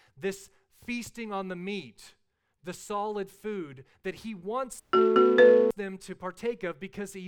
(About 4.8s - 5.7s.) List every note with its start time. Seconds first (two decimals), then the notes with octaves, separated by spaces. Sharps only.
4.93 A3 F#4
5.16 B3 F#4
5.38 A3 B4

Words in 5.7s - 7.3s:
them to partake of because he